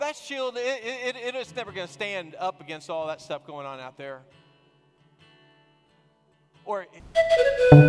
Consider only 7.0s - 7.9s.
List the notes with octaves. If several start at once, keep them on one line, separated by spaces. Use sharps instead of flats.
E5
E5
B4
C#5
B4
D3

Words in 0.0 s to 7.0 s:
that shield, it, it, it is never going to stand up against all that stuff going on out there. Or,